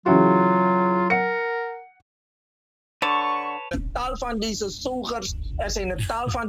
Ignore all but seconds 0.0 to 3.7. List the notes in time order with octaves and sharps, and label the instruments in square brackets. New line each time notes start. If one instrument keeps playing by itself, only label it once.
[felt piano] C#3 E3 F#4 [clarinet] F#3 [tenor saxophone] F4
[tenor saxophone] A#4 [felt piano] F#5 C#7
[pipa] D3 [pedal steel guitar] B4 C#5 A5 [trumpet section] C#6